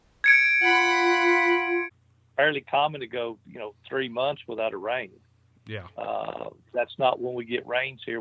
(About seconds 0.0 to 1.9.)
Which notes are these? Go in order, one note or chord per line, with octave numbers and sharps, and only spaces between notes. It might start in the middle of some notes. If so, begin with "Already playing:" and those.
G#6 C#7 D7
F4 F#5 B5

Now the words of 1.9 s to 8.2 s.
fairly common to go, you know, three months without a rain. Yeah. Uh, that's not when we get rains here.